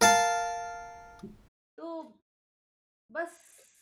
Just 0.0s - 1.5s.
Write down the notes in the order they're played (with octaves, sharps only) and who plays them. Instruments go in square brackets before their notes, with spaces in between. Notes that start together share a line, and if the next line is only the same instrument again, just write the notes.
[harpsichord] A#4 F5 A5